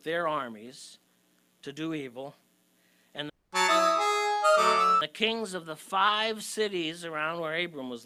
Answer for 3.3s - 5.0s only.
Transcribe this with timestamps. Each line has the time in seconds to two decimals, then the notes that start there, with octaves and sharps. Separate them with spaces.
3.55 F#3 A5
3.69 E4 D#6 E6
3.98 G#4
4.44 D#5 D#6 F6
4.57 F#3 A3 D6
4.79 E6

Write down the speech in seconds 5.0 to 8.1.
the kings of the five cities around where Abram was